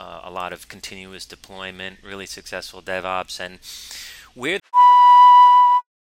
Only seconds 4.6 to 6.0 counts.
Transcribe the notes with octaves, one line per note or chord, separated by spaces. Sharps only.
B5